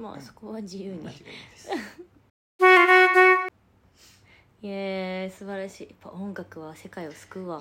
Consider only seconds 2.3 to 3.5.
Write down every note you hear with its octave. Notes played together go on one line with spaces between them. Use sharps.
F#4
F4
F#4
F#4